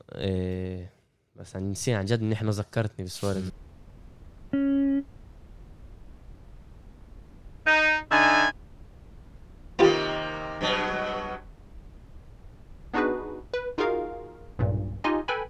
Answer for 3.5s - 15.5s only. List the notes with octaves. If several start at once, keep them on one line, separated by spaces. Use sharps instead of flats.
C#4
D#4
D3 D#4 E5 G#5
C3 D#3 A#3 B3 F4 G4
G2 B2 F#3
B3 D4 D#4 F#4 G#4 B4
B4
D#4 F4 F#4 G#4 A#4 F5
B1 G2 A#2
D#4 F4 G4 D#5 G#5
A4 B4 G5 G#5 B5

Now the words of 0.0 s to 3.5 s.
إيه بس نسينا عن جد منيح انه ذكرتني بسواريز.